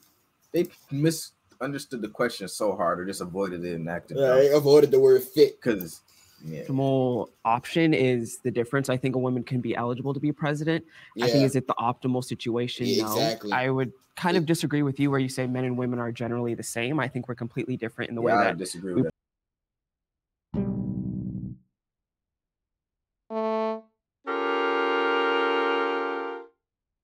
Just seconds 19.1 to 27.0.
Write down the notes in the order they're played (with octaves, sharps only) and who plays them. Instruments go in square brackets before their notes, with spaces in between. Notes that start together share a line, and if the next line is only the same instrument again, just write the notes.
[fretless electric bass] D1 B1 G3
[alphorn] A3
[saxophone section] C#4 F4 G4 A4 A#4